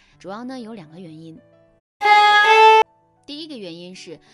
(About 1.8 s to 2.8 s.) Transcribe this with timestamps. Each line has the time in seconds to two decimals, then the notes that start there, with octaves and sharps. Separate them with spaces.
2.03 G#4
2.46 A4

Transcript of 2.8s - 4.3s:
第一个原因是，